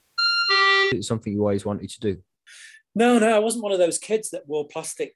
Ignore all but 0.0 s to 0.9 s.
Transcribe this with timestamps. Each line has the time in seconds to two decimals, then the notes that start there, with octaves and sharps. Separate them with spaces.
0.18 F6
0.49 G4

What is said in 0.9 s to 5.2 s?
it something you always wanted to do? No, no, I wasn't one of those kids that wore plastic